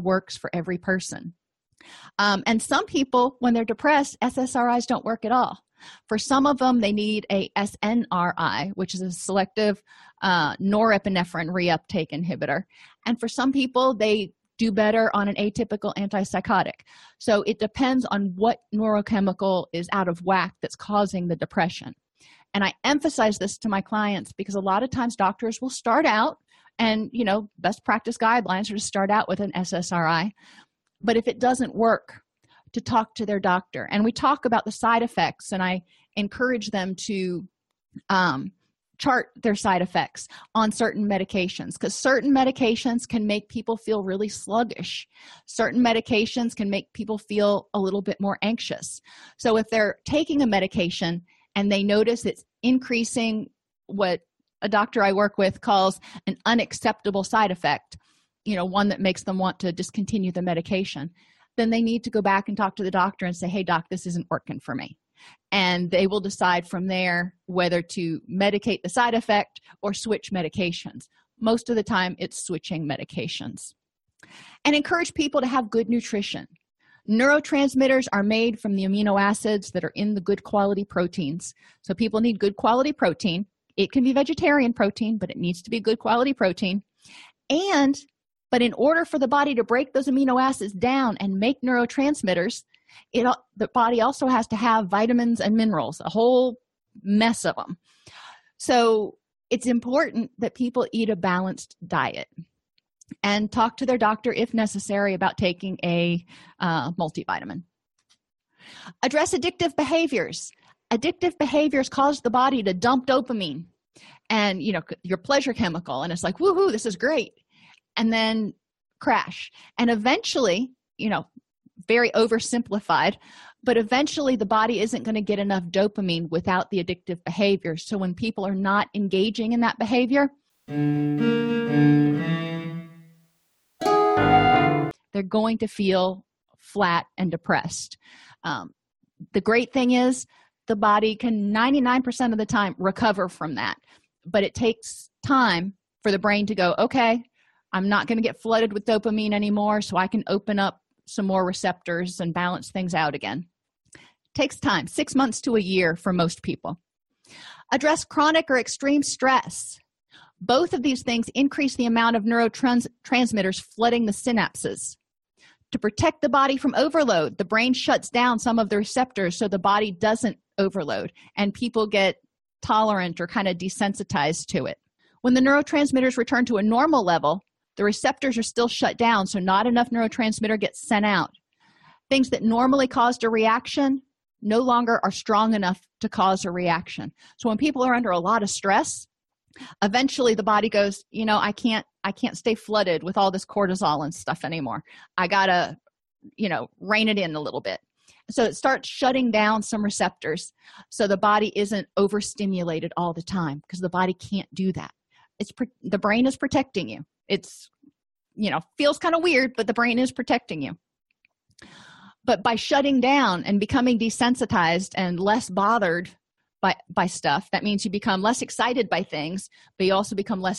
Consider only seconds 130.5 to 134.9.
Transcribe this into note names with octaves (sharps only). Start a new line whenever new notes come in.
D3
A#3
D3
E3
E4 G#4 F#5
G#1 B3 D4 B4 F5
D3 E3 F4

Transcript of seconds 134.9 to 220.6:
they're going to feel flat and depressed. Um, the great thing is the body can 99% of the time recover from that, but it takes time for the brain to go, okay, I'm not going to get flooded with dopamine anymore, so I can open up some more receptors and balance things out again. Takes time, six months to a year for most people. Address chronic or extreme stress. Both of these things increase the amount of neurotransmitters flooding the synapses. To protect the body from overload, the brain shuts down some of the receptors so the body doesn't overload and people get tolerant or kind of desensitized to it. When the neurotransmitters return to a normal level, the receptors are still shut down, so not enough neurotransmitter gets sent out. Things that normally caused a reaction no longer are strong enough to cause a reaction. So when people are under a lot of stress, eventually the body goes, you know, I can't I can't stay flooded with all this cortisol and stuff anymore. I got to, you know, rein it in a little bit. So it starts shutting down some receptors so the body isn't overstimulated all the time because the body can't do that. It's the brain is protecting you. It's you know, feels kind of weird, but the brain is protecting you. But by shutting down and becoming desensitized and less bothered by by stuff, that means you become less excited by things, but you also become less